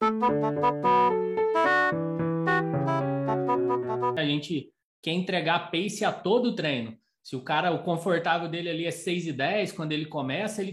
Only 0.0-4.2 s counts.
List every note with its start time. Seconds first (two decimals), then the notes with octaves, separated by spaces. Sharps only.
0.01 A3 A4
0.22 B3
0.29 D3
0.42 A3
0.56 D3
0.63 B3
0.83 F#3 B3
1.10 A4
1.37 A4
1.55 E4
1.64 D4 F#4
1.92 E3
2.19 E3
2.47 F#4 G4
2.73 C#3
2.87 E4
3.01 C#4
3.27 A3 F#4
3.48 B3
3.55 B2
3.69 B3
3.82 B2
3.88 A3
4.02 B3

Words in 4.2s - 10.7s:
A gente quer entregar pace a todo o treino. Se o cara, o confortável dele ali é 6 e 10, quando ele começa, ele